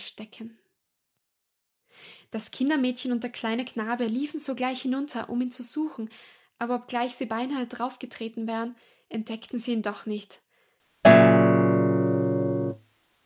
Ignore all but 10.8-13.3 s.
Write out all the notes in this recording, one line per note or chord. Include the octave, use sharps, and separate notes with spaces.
A#2 C#3 F#3 D5 E5 G#5